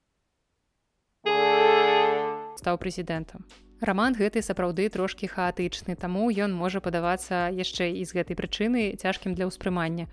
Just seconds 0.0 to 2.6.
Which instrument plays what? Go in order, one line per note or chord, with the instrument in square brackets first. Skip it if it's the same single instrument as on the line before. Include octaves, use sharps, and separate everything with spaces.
[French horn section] D3 A3 A4 [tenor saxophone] G#4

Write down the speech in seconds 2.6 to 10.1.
стаў прэзідэнтам. Раман гэты сапраўды трошкі хаатычны, таму ён можа падавацца яшчэ і з гэтай прычыны цяжкім для ўспрымання.